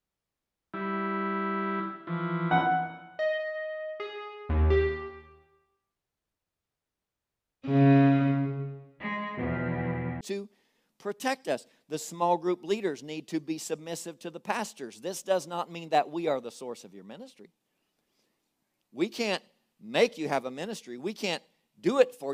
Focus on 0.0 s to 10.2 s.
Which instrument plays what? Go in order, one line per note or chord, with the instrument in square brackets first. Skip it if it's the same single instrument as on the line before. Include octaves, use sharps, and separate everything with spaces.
[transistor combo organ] G3 E4
E3 F3
[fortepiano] F#5
[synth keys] D#5
G#4
D#2
G4
[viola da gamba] C#3
[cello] G#3
[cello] E2 [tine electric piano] B2 F3 B3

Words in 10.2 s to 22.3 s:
to protect us. The small group leaders need to be submissive to the pastors. This does not mean that we are the source of your ministry. We can't make you have a ministry, we can't do it for